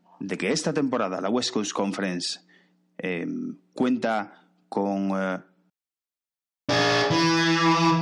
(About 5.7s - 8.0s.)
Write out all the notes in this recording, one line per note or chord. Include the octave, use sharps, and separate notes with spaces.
D4 G#4
E3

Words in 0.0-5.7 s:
de que esta temporada la West Coast Conference eh, cuenta con eh,